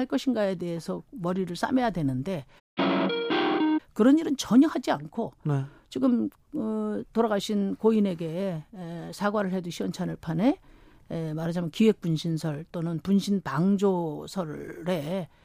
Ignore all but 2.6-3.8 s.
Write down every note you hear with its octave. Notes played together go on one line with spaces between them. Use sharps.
F#3 G3 C#4 E4 F4 A#4
A#4
D#4 F4 G4 G#4
D#4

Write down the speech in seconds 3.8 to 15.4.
그런 일은 전혀 하지 않고 네. 지금 어 돌아가신 고인에게 사과를 해도 시원찮을 판에 에, 말하자면 기획 분신설 또는 분신 방조설에